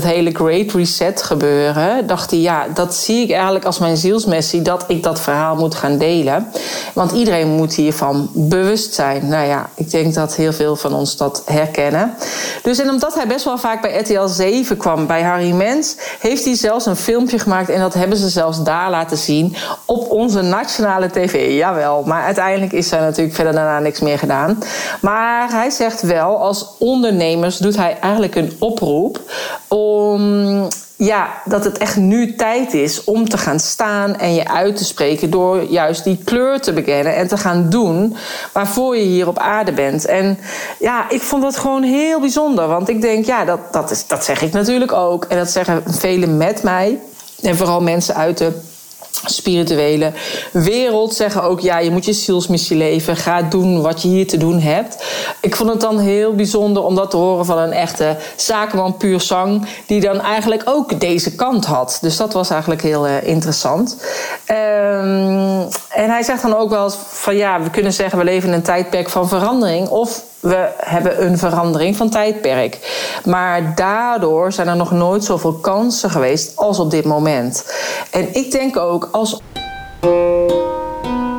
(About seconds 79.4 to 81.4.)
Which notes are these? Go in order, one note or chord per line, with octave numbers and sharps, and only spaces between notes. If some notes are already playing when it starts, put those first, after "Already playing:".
G5
F3
D#4
B3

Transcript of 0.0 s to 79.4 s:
hele Great Reset gebeuren, dacht hij, ja, dat zie ik eigenlijk als mijn zielsmissie, dat ik dat verhaal moet gaan delen. Want iedereen moet hiervan bewust zijn. Nou ja, ik denk dat heel veel van ons dat herkennen. Dus en omdat hij best wel vaak bij RTL 7 kwam, bij Harry Mens, heeft hij zelfs een filmpje gemaakt en dat hebben ze zelfs daar laten zien op onze nationale tv. Jawel, maar uiteindelijk is er natuurlijk verder daarna niks meer gedaan. Maar maar hij zegt wel, als ondernemers doet hij eigenlijk een oproep om ja, dat het echt nu tijd is om te gaan staan en je uit te spreken door juist die kleur te bekennen en te gaan doen waarvoor je hier op aarde bent. En ja, ik vond dat gewoon heel bijzonder, want ik denk, ja, dat, dat, is, dat zeg ik natuurlijk ook en dat zeggen velen met mij en vooral mensen uit de spirituele wereld zeggen ook: ja, je moet je zielsmissie leven. Ga doen wat je hier te doen hebt. Ik vond het dan heel bijzonder om dat te horen van een echte zakenman puur zang, die dan eigenlijk ook deze kant had. Dus dat was eigenlijk heel uh, interessant. Um, en hij zegt dan ook wel van ja, we kunnen zeggen we leven in een tijdperk van verandering. Of we hebben een verandering van tijdperk. Maar daardoor zijn er nog nooit zoveel kansen geweest als op dit moment. En ik denk ook als